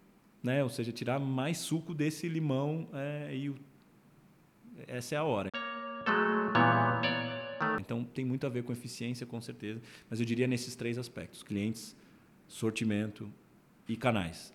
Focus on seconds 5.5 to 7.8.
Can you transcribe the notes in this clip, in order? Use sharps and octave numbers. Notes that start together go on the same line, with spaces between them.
A#3 C#5 A#5
F#3 G#3 A3 A4
A#2 E3 G3 B3 E4 C#5
C#5 D5
D#3 A3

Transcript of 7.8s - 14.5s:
Então tem muito a ver com eficiência, com certeza, mas eu diria nesses três aspectos: clientes, sortimento e canais.